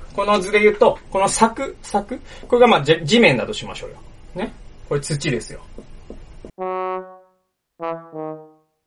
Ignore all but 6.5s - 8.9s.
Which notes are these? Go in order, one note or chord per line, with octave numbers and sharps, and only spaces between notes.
F#3
E3
D#3